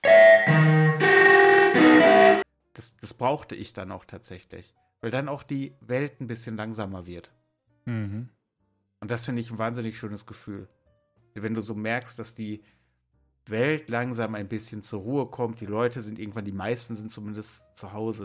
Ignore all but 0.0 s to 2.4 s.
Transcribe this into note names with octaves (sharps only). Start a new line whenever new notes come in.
C#5 E5
D#3
F#4 G4
B3 D#4
E4 G4